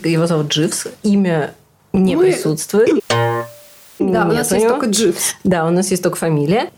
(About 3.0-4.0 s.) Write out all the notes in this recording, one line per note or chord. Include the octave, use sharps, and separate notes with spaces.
A#2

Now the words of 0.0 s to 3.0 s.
Его зовут Дживс. Имя не Мы... присутствует.